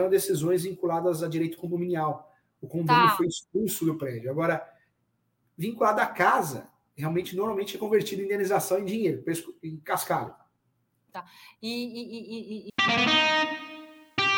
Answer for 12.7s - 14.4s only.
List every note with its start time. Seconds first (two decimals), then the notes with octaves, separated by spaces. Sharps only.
12.79 G4
12.89 A#3
12.98 B3
13.07 D#4
14.18 G4